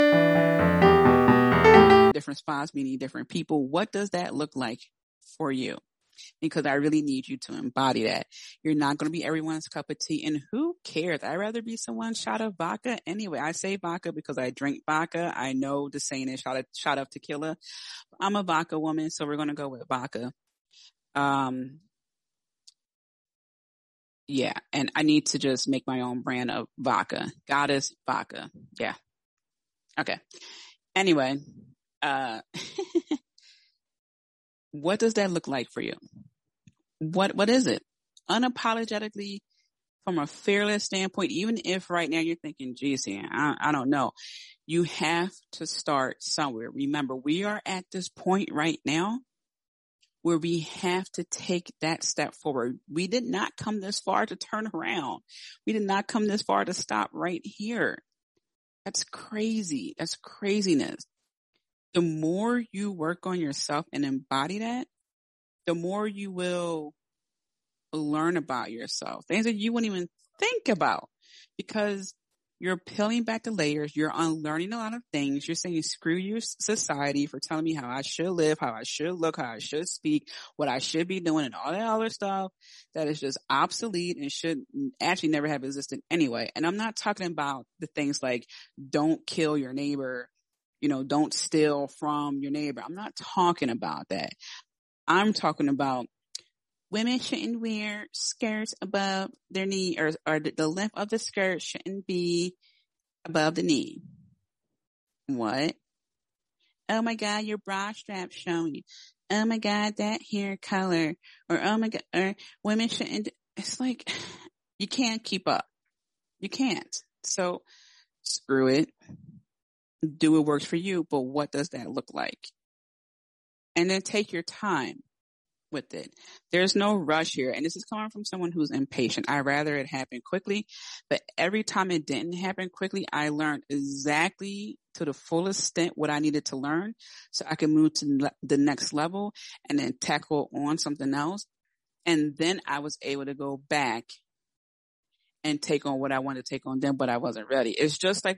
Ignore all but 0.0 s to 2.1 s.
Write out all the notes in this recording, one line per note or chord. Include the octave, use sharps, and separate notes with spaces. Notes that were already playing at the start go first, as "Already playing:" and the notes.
Already playing: D4
E3
E3
F2
E2 G4
B2
B2
E2
A4
A2 G4
G4